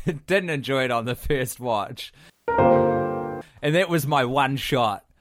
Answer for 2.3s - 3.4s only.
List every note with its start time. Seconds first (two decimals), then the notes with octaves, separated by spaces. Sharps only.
2.48 A#4
2.58 G2 D3 A#3 F4 G4 C5